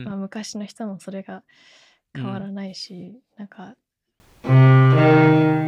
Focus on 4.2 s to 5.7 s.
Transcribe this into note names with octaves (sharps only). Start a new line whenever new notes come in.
C3
D#3